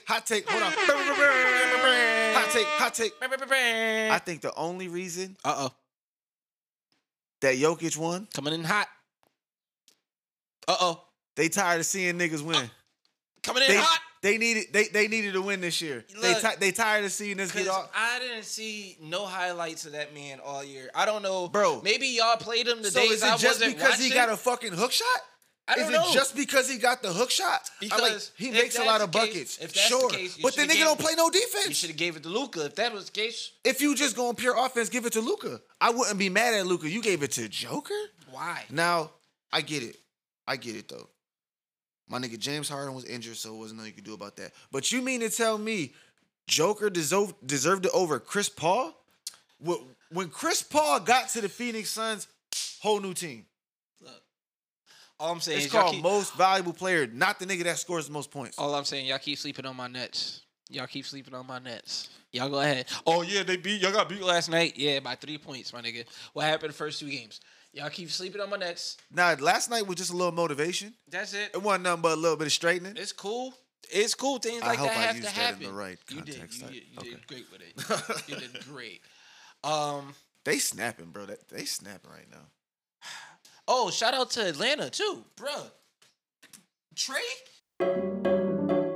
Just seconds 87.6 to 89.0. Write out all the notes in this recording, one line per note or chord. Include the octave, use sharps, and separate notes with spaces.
F#3 F#4 C#5 E5
G3
A#3
G3 F#4 C#5 E5
F#3
E3
D4
F#4 C#5 E5